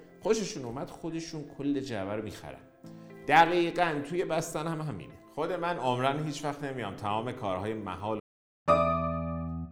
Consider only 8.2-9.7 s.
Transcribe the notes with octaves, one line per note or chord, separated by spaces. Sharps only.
E2 D5 E5 D6 D#6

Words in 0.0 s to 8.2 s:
خوششون اومد خودشون کل جعبه رو می‌خرن. دقیقا توی بستن هم همینه. خود من عمرن هیچ وقت نمیام تمام کارهای محال